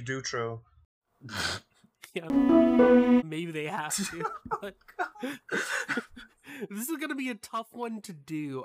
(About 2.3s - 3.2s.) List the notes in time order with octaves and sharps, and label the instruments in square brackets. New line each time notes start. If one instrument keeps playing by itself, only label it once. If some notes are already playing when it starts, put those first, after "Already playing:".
Already playing: [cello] B3 [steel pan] C#4
[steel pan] E4
B4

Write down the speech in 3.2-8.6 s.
maybe they have to. Oh, but this is gonna be a tough one to do.